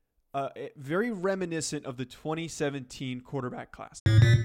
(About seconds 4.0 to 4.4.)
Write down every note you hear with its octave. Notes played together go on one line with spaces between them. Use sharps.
A2
A#2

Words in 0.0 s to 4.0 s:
uh, very reminiscent of the 2017 quarterback class.